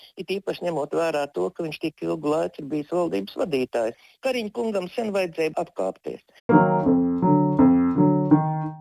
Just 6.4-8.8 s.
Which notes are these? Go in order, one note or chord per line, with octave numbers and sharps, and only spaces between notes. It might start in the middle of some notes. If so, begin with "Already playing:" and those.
D#3 F#3 A#3
F2
D3 F#3
F2
D3 F#3
D#3